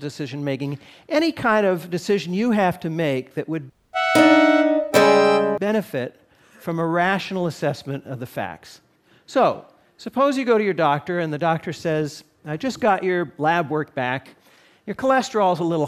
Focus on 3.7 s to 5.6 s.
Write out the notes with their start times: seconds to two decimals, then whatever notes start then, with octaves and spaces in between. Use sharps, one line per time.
3.95 E5 F#5
4.15 D4 D#4
4.94 C#3 G3 G#3 G#4 G5 E6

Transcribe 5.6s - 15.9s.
benefit from a rational assessment of the facts. So, Suppose you go to your doctor and the doctor says, I just got your lab work back. Your cholesterol is a little